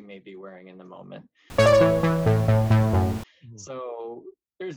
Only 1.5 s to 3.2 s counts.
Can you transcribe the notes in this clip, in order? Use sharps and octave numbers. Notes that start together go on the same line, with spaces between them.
A2 C#5
D5
C#5
E3
E3
A2
A2
A2
F#2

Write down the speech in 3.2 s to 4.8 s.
Mm-hmm. So there's